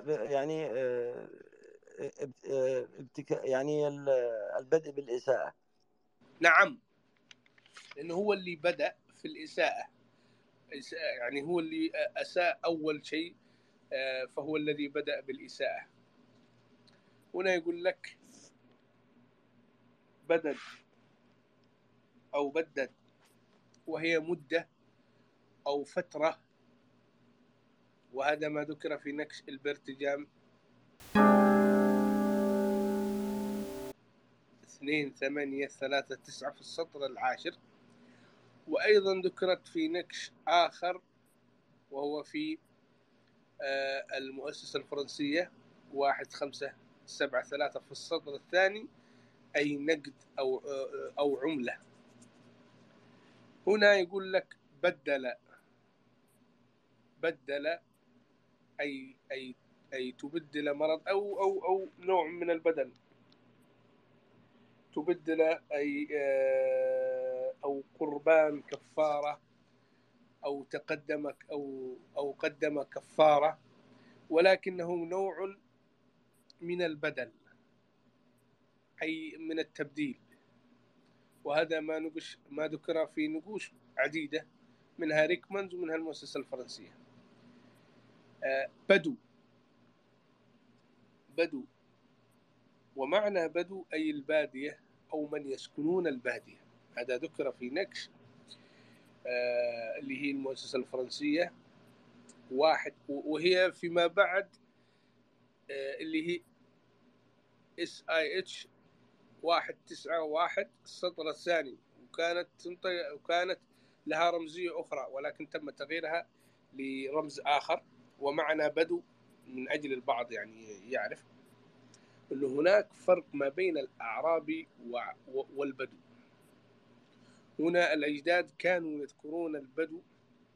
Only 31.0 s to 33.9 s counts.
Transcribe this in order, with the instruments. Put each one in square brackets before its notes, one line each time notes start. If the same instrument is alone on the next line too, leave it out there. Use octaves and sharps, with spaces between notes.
[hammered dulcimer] C3 D4 G#5 [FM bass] G#3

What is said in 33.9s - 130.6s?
اثنين ثمانية ثلاثة تسعة في السطر العاشر. وأيضا ذكرت في نكش آخر وهو في آه، المؤسسة الفرنسية واحد خمسة سبعة ثلاثة في السطر الثاني أي نقد أو آه، أو عملة. هنا يقول لك بدل بدل أي أي أي تبدل مرض أو أو أو نوع من البدل. تبدل أي آه، أو قربان كفارة أو تقدم أو أو قدم كفارة ولكنه نوع من البدل أي من التبديل. وهذا ما نقش ما ذكر في نقوش عديدة منها ريكمانز ومنها المؤسسة الفرنسية. آه، بدو. بدو. ومعنى بدو أي البادية أو من يسكنون البادية. هذا ذكر في نكش آه، اللي هي المؤسسة الفرنسية. واحد وهي فيما بعد آه، اللي هي CIH واحد تسعة واحد السطر الثاني. وكانت تنطق وكانت لها رمزية أخرى ولكن تم تغييرها لرمز آخر. ومعنى بدو من أجل البعض يعني يعرف أنه هناك فرق ما بين الأعرابي والبدو. هنا الأجداد كانوا يذكرون البدو